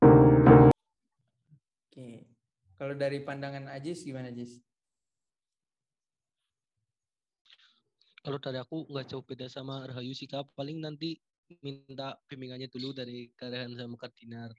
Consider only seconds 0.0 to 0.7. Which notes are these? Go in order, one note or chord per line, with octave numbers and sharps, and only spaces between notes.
D2 C3 D#3 A#3
D2 C3 D#3 A#3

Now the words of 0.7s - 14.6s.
Oke. Kalau dari pandangan Ajis gimana Ajis? Kalau dari aku nggak jauh beda sama Rahayu sih Kak. Paling nanti minta bimbingannya dulu dari Karehan sama Kak Dinar.